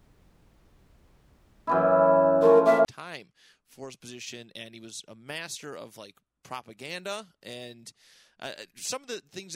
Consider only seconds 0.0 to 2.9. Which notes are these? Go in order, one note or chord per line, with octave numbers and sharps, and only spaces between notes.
F#2 E3 E4
F3 A3 C#4 A#4
A#3 E5